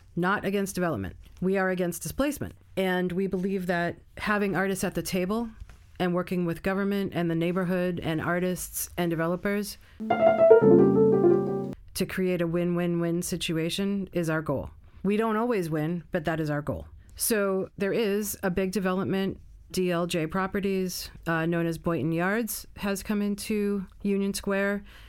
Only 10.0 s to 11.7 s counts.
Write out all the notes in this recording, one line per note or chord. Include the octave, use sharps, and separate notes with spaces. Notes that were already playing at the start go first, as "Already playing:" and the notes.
Already playing: A3
F5
E5
F5
E5
A#4
F2 C#3 G3 A#3 C#4 A4
F4
G4
A4
G4
F4
G4
G4